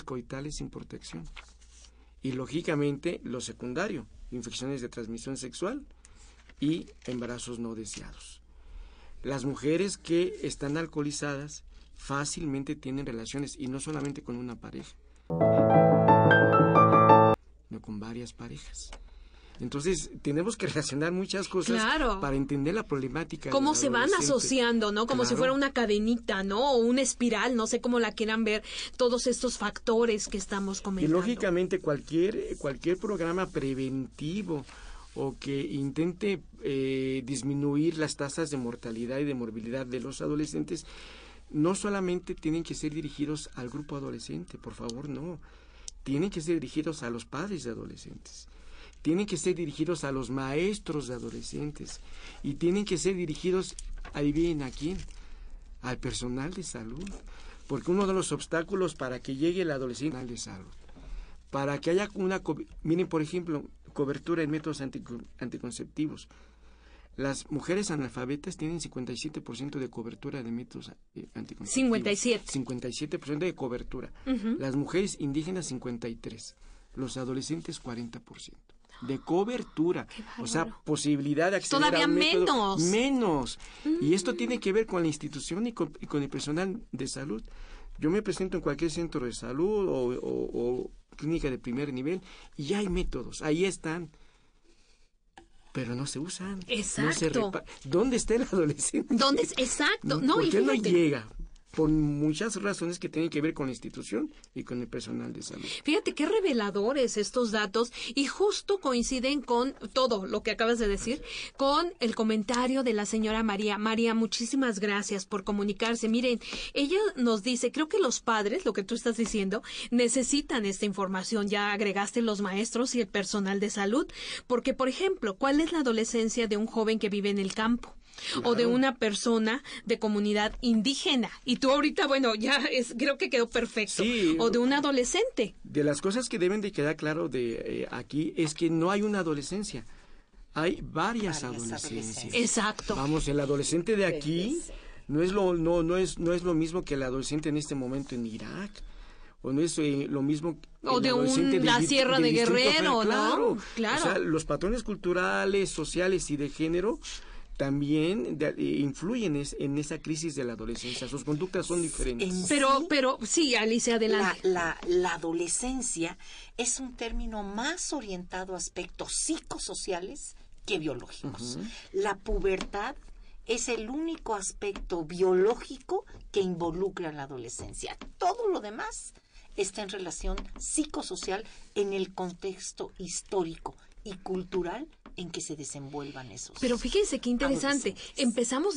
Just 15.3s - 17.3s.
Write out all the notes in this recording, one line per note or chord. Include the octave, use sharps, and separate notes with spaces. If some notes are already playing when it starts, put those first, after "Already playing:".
Already playing: E2
A2 E5
A2
G5
E3 E5
A2
A2 A5
E3
G6
A2
E6
E3
A2 D6
A2 D6
A2 A5